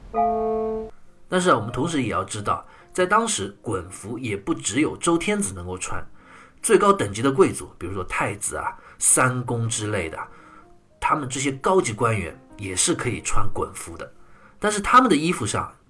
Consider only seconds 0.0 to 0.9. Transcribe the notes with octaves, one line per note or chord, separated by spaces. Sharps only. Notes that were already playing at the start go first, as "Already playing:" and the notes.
A3 A4 F5 G#5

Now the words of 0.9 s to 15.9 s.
但是啊，我们同时也要知道，在当时衮服也不只有周天子能够穿，最高等级的贵族，比如说太子啊、三公之类的，他们这些高级官员也是可以穿衮服的。但是他们的衣服上